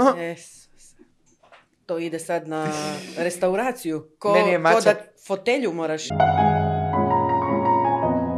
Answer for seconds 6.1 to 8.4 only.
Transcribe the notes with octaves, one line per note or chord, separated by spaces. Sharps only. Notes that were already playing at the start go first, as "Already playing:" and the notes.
Already playing: F#2 D#3 G#3 F5
F#5
F#2 D#3 G#3 G#5
A#2 G#3 C#4 B5
A#5
A#5
C#6
A#2 G#3 C#4 B5
A#5
G#5
F2 F3 B3 D#5